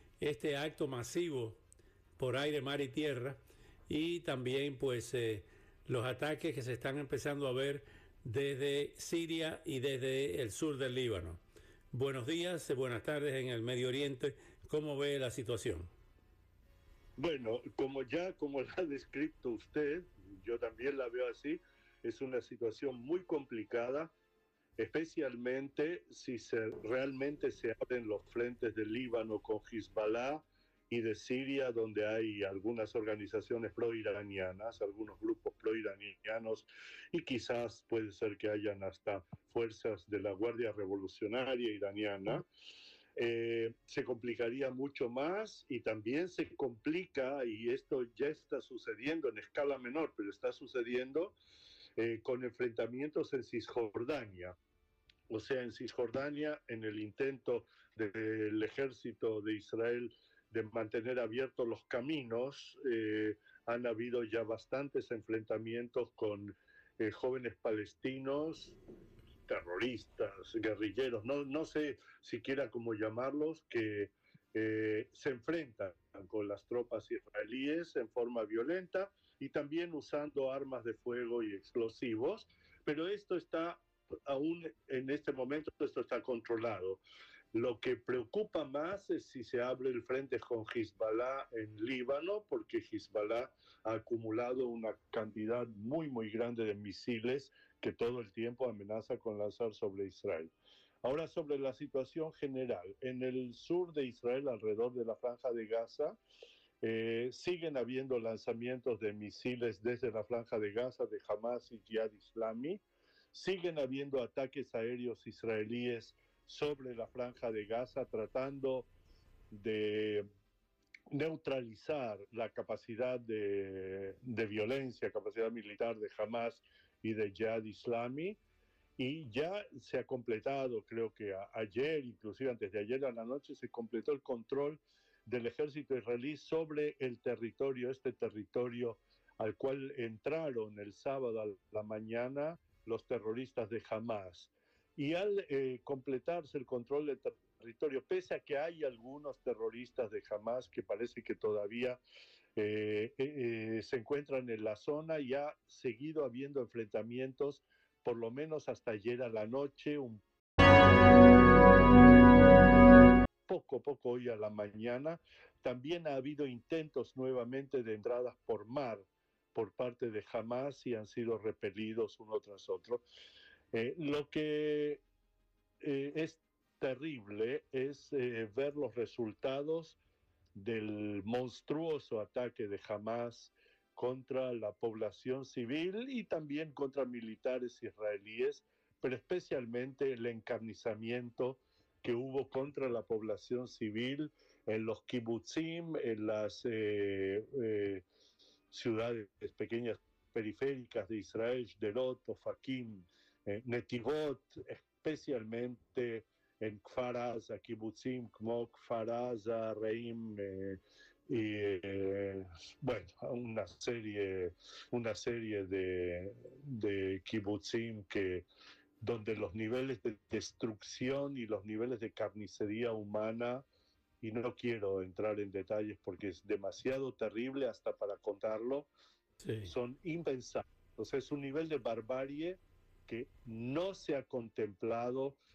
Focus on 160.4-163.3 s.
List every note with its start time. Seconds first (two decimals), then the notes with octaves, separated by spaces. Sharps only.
160.58 G1 F#2 B3 C#5